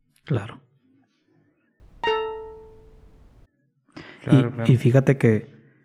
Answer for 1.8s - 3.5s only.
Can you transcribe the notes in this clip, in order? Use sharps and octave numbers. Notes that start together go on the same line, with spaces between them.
A4 A#5